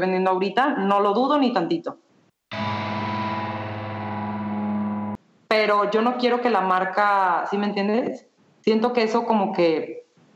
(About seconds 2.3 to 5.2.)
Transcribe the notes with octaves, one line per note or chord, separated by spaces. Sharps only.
G#2 E4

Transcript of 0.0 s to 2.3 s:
vendiendo ahorita, no lo dudo ni tantito